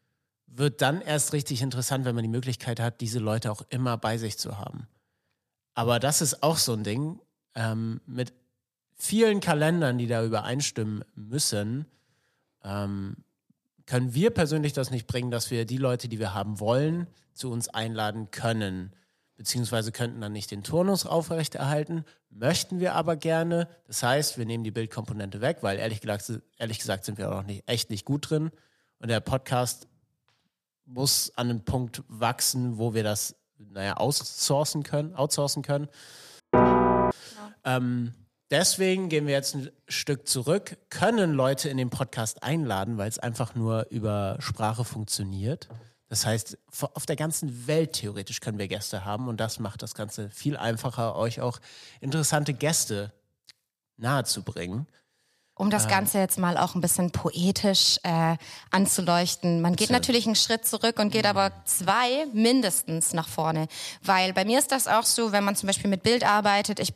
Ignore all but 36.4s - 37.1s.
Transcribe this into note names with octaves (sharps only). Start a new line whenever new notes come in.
B1 B2 G3 B3 G4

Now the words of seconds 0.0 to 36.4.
wird dann erst richtig interessant, wenn man die Möglichkeit hat, diese Leute auch immer bei sich zu haben. Aber das ist auch so ein Ding ähm, mit vielen Kalendern, die da übereinstimmen müssen. Ähm, können wir persönlich das nicht bringen, dass wir die Leute, die wir haben wollen, zu uns einladen können. Beziehungsweise könnten dann nicht den Turnus aufrechterhalten, möchten wir aber gerne. Das heißt, wir nehmen die Bildkomponente weg, weil ehrlich gesagt, ehrlich gesagt sind wir auch noch nicht, echt nicht gut drin. Und der Podcast muss an einem Punkt wachsen, wo wir das, naja, outsourcen können, outsourcen können.